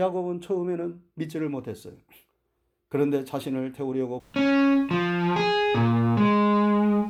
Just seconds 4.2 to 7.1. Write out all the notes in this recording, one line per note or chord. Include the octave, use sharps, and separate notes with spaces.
C#4
F3
G#4
A#2
G#3